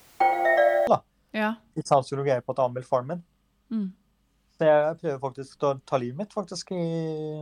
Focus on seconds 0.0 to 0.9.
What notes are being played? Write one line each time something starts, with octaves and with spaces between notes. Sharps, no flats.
F4 C5 G5
F5
E5
D5 F5